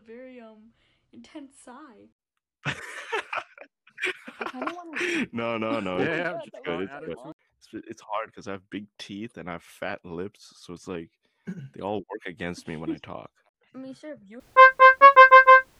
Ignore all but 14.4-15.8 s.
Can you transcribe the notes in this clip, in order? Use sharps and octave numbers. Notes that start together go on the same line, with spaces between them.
C5
C5
C#5
C5
C5
C5